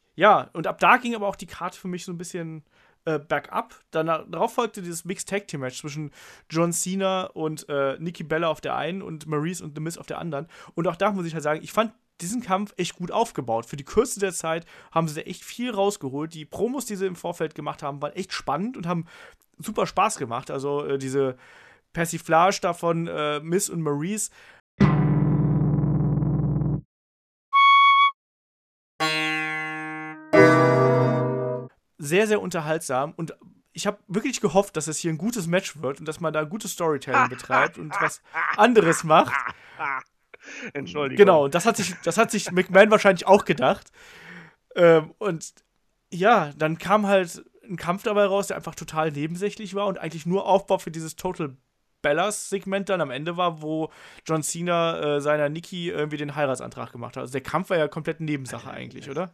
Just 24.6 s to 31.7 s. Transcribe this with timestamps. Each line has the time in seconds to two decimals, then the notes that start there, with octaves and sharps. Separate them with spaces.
24.81 B1 D3 E3 G3
27.53 C#6
29.00 D#3
30.33 C3 E3 A#3 D#4 G4 B4